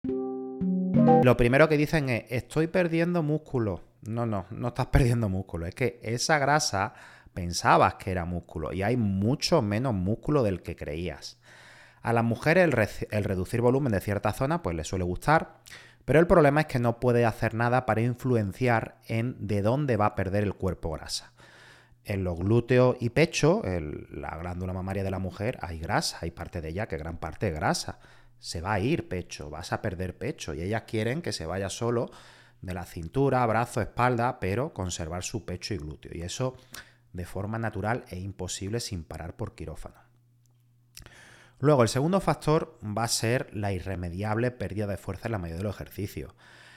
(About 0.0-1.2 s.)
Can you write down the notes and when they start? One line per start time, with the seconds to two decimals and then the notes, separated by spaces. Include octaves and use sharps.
0.04 C4 G4
0.61 F#3
0.94 D3 A#3 C5 D#5
1.07 E4 B4 G5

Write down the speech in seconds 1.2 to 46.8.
lo primero que dicen es, estoy perdiendo músculo. No, no, no estás perdiendo músculo, es que esa grasa pensabas que era músculo y hay mucho menos músculo del que creías. A las mujeres el, reducir volumen de cierta zona pues les suele gustar, pero el problema es que no puede hacer nada para influenciar en de dónde va a perder el cuerpo grasa. En los glúteos y pecho, la glándula mamaria de la mujer, hay grasa, hay parte de ella que gran parte es grasa. Se va a ir pecho, vas a perder pecho y ellas quieren que se vaya solo de la cintura, brazo, espalda, pero conservar su pecho y glúteo. Y eso de forma natural e imposible sin parar por quirófano. Luego, el segundo factor va a ser la irremediable pérdida de fuerza en la mayoría de los ejercicios.